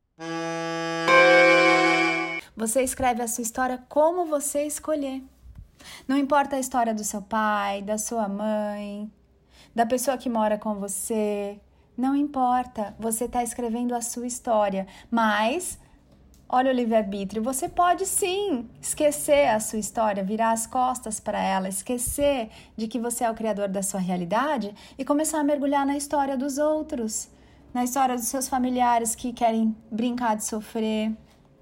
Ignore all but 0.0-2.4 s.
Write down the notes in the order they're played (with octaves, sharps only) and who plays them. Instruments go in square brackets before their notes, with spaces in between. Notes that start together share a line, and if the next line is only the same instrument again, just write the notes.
[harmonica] E3
[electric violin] F#4 F#5 [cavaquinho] C5 [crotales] C#7 D7 F#7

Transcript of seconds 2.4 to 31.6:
você escreve a sua história como você escolher. Não importa a história do seu pai, da sua mãe, da pessoa que mora com você. Não importa, você está escrevendo a sua história, mas Olha o livre-arbítrio. Você pode sim esquecer a sua história, virar as costas para ela, esquecer de que você é o criador da sua realidade e começar a mergulhar na história dos outros, na história dos seus familiares que querem brincar de sofrer,